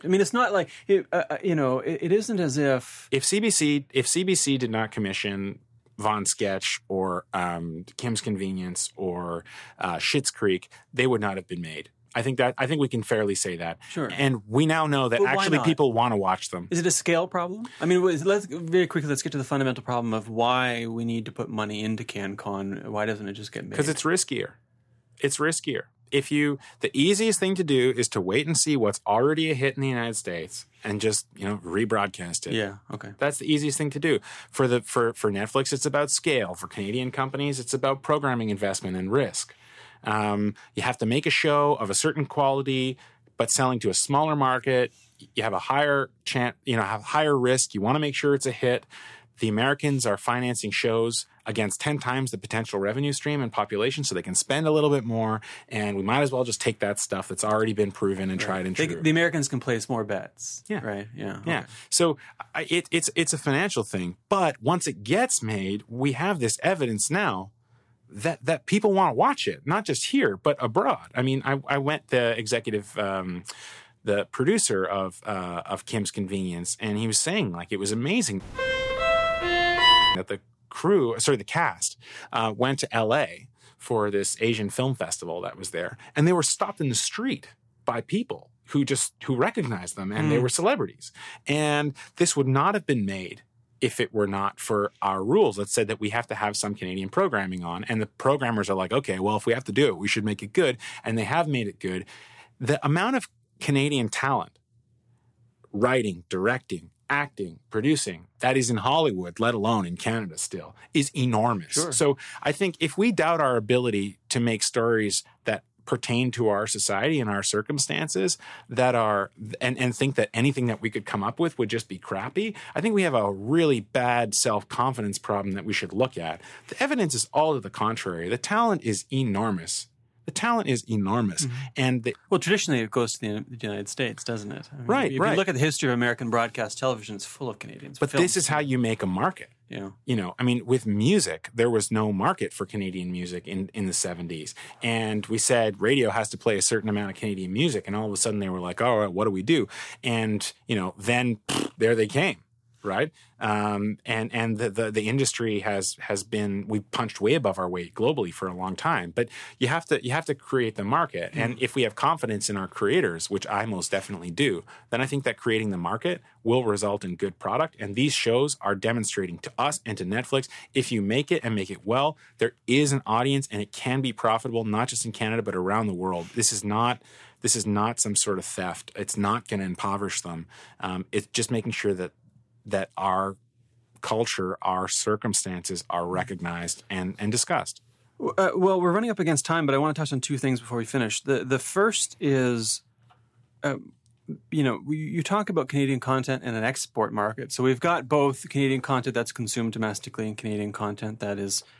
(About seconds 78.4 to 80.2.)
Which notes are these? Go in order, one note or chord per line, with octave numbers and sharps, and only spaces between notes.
C5
E5
F4
B5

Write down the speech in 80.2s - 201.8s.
that the crew, sorry, the cast, uh, went to L.A. for this Asian film festival that was there, and they were stopped in the street by people who just who recognized them, and they were celebrities. And this would not have been made if it were not for our rules that said that we have to have some Canadian programming on. And the programmers are like, okay, well, if we have to do it, we should make it good. And they have made it good. The amount of Canadian talent, writing, directing, acting, producing, that is in Hollywood, let alone in Canada still, is enormous. So I think if we doubt our ability to make stories that pertain to our society and our circumstances that are and, and think that anything that we could come up with would just be crappy i think we have a really bad self-confidence problem that we should look at. The evidence is all to the contrary. The talent is enormous. The talent is enormous. Mm-hmm. And the, Well, traditionally it goes to the, the United States, doesn't it? I mean, Right, If right. you look at the history of American broadcast television, it's full of Canadians. but this is how you make a market know. you know, I mean, with music, there was no market for Canadian music in, in the 70s. And we said radio has to play a certain amount of Canadian music. And all of a sudden they were like, all right, what do we do? And, you know, then pfft, there they came. Right. Um, and, and the, the, the industry has, has been, we've punched way above our weight globally for a long time, but you have to, you have to create the market. And if we have confidence in our creators, which I most definitely do, then I think that creating the market will result in good product. And these shows are demonstrating to us and to Netflix, if you make it and make it well, there is an audience and it can be profitable, not just in Canada, but around the world. This is not, this is not some sort of theft. It's not going to impoverish them. Um, it's just making sure that, that our culture, our circumstances are recognized and, and discussed. Uh, well, we're running up against time, but I want to touch on two things before we finish. The the first is, uh, you know, you talk about Canadian content and an export market. So we've got both Canadian content that's consumed domestically and Canadian content that is